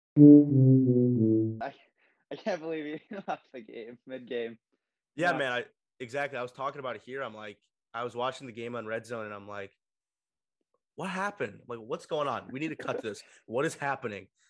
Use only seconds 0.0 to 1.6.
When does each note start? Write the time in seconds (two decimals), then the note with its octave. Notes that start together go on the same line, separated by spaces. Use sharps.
0.17 D3
0.51 C3
0.83 B2
1.16 A2